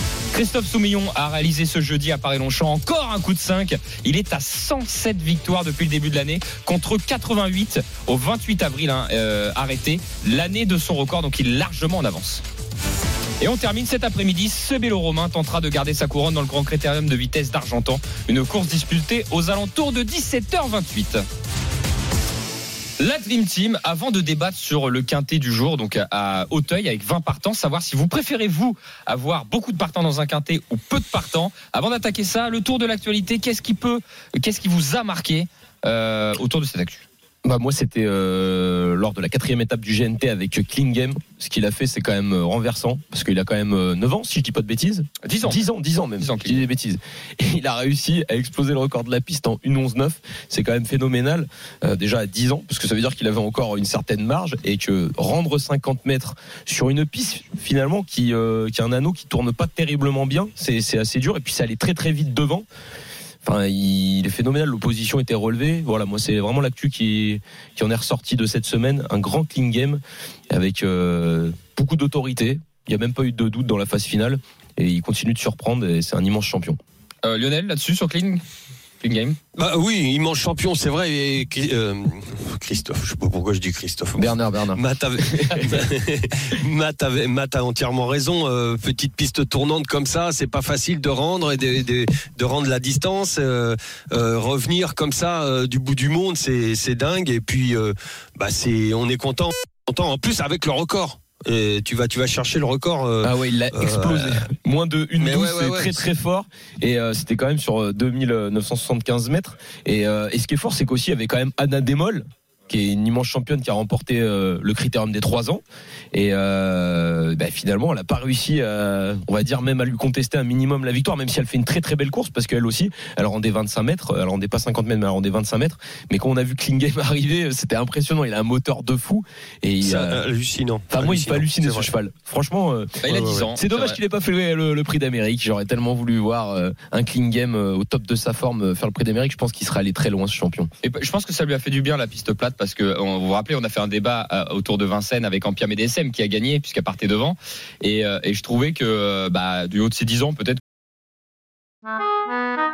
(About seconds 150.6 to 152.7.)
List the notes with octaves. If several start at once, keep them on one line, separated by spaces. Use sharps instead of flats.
A3
G#4
B3
D#4